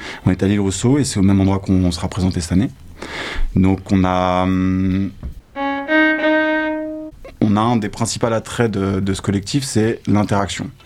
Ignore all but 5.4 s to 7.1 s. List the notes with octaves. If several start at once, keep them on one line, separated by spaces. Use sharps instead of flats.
C#4
D#4
D#4